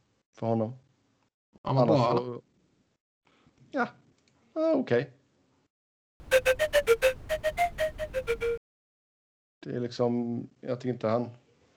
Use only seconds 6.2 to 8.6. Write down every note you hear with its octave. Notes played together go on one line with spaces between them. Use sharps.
C5
C5
D#5
D5
A#4
C5
D#5
D#5
F5
D#5
D#5
C5
A#4
A#4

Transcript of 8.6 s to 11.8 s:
Det är liksom, jag tycker inte han,